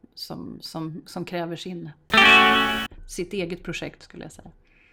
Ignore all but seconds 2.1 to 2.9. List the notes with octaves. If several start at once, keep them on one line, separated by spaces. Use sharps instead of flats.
A3 C#4 F#4 G4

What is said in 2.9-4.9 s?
sitt eget projekt skulle jag säga.